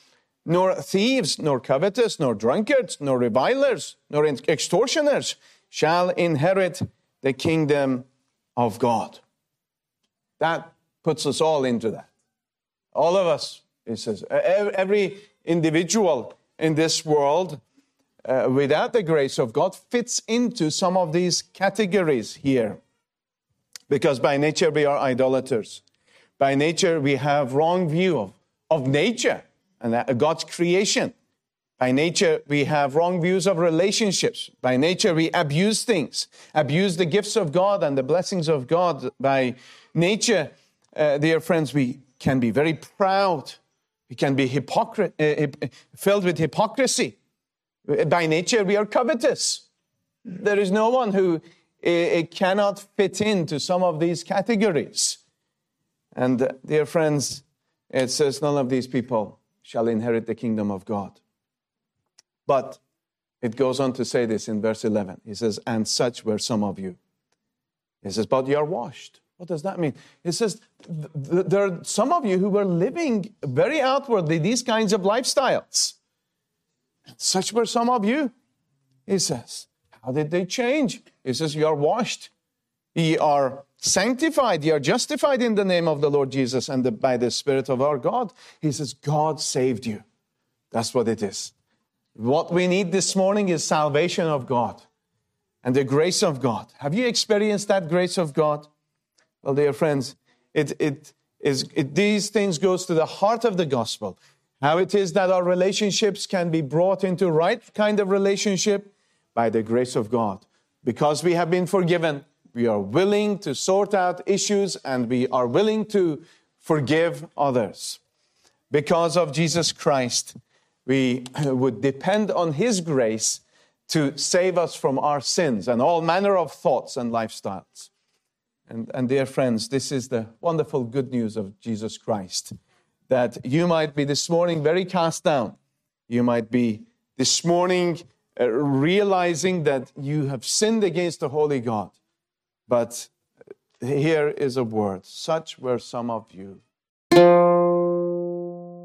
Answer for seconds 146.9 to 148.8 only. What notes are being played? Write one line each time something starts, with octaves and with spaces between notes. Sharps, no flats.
F3 F4